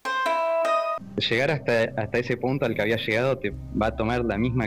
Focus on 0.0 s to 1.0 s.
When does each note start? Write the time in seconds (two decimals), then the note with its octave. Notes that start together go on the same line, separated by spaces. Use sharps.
0.05 C5
0.26 E4
0.65 D#5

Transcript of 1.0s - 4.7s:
llegar hasta, hasta ese punto al que había llegado te va a tomar la misma